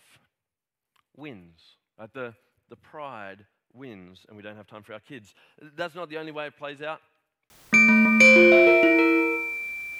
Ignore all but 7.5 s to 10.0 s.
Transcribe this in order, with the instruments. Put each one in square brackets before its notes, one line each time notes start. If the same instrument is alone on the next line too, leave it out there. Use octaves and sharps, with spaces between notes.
[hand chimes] A3 [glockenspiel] D7
[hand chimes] A3
A3
[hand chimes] C5 [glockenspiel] D7
[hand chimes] F4
E5
A#4
E4
A#4